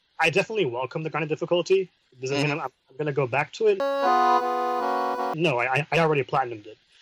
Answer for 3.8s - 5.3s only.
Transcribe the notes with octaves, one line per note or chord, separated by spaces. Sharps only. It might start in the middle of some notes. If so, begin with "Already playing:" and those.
Already playing: C#4 C#5
B3 F4 G#4 B4
B3 F4 G#4
A#3 C#4 F#4
A#3 C#4 F#4